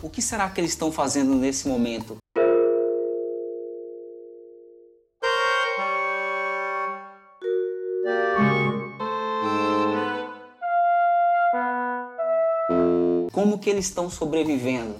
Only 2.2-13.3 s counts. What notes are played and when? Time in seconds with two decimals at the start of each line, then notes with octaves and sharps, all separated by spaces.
2.36 F4 G#4 A#4 C5 E5
5.23 A#4 C5 C#5 G5 C#6 G6
5.78 G3
7.42 F#4 A#4
8.05 A#3 G4 D5
8.36 C#3 G#3 C#6
9.00 A3 C5
9.43 G#2 G5 E6
9.91 B3 B4
10.63 F5
11.53 B3
12.19 E5
12.69 F2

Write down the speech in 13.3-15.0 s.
Como que eles estão sobrevivendo?